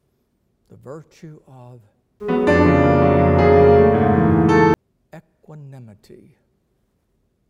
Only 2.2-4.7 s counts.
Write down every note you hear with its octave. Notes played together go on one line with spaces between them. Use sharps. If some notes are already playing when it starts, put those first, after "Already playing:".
Already playing: G#3
F#3 B3
F2 D4
C#3
A#3
F#3
F2
C#3 G#4
A#3
A3
G#2
E3
G#2
A3 A4